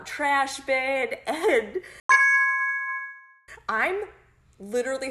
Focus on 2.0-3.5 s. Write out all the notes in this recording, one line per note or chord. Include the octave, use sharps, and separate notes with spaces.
C6 G#6 C#7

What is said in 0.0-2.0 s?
trash bin. And